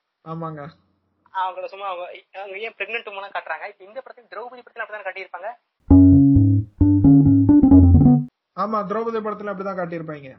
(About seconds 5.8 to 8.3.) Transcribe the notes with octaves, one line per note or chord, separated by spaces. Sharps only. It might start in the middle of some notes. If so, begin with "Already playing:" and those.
F#2 C#4
C#3
G#2
G2 D4
D3 C#4
G#2 C#4
D4
C4
F2 C#4
C4
D3 B3
C4
B3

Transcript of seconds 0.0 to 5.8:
ஆமாங்க. அவங்கள சும்மா அவங்க அவங்க ஏன் பிரெக்னென்ட் உமனா காட்டுறாங்க? இப்ப இந்த படத்துல திரௌபதி படத்துல அப்படிதான் காட்டியிருப்பாங்க?